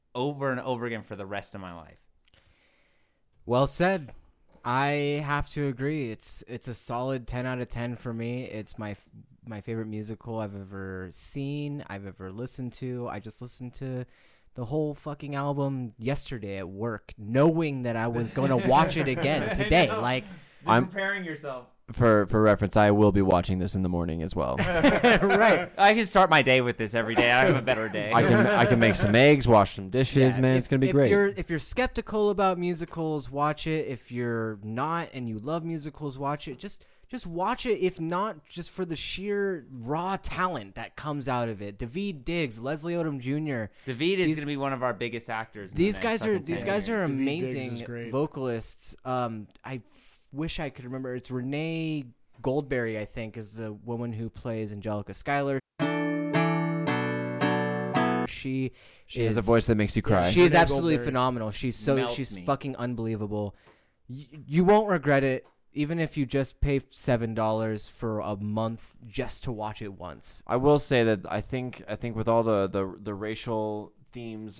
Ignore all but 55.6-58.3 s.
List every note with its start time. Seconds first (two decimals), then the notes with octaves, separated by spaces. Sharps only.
55.79 E3 D4 A4
56.33 E3 D4 A4
56.87 B2 F#3 D4 A4
57.41 B2 F#3 D4 A4
57.95 B2 F#3 B3 E4 A4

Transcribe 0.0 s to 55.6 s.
over and over again for the rest of my life. Well said. I have to agree. It's it's a solid 10 out of 10 for me. It's my my favorite musical I've ever seen, I've ever listened to. I just listened to the whole fucking album yesterday at work, knowing that I was going to watch it again today. Like I'm- preparing yourself. For for reference, I will be watching this in the morning as well. right. I can start my day with this every day. I have a better day. I can I can make some eggs, wash some dishes, Yeah, man. if- it's gonna be if great. You're, if you're skeptical about musicals, watch it. If you're not and you love musicals, watch it. Just just watch it. If not, just for the sheer raw talent that comes out of it. David Diggs, Leslie Odom Jr. David is going to be one of our biggest actors. in the These guys are these guys are years. Daveed amazing vocalists. Um, I wish I could remember. It's Renee Goldsberry, I think, is the woman who plays Angelica Schuyler.